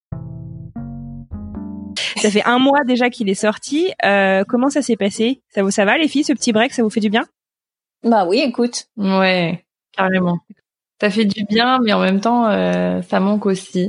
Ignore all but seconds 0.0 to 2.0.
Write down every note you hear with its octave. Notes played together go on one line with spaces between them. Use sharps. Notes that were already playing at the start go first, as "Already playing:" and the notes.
F1 A2 C3 E3
F#1 C#3 A#3
D#1 F2 G#3
F2 G3 A3 D4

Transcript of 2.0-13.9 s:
Ça fait un mois déjà qu'il est sorti. Euh, comment ça s'est passé? Ça vous ça va les filles, ce petit break, ça vous fait du bien? Bah oui écoute. Ouais, carrément. Ça fait du bien, mais en même temps, euh, ça manque aussi.